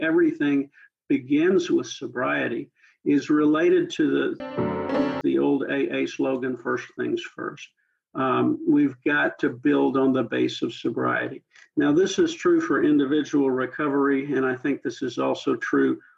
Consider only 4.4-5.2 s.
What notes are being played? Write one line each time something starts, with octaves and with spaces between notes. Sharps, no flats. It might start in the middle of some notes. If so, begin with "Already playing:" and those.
Already playing: C4 D4
F#2 D3 F#3 A3
C#4
C4 D4